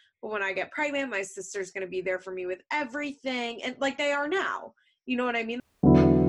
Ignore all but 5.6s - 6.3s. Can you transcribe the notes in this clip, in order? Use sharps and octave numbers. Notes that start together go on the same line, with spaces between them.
E2 D3 F#3 B3 E4